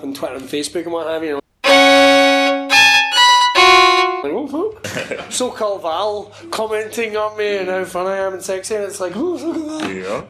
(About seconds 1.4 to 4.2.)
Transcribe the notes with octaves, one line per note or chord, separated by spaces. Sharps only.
C#4 F#5
G#5 A5
B5 F#6
F4 F#4